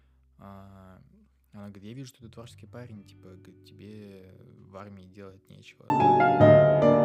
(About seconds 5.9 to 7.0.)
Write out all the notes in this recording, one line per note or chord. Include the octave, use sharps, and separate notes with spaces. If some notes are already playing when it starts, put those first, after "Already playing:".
Already playing: C#3 A#3 A5
F#3 G#5
F5
D2 D#5
A#3 D5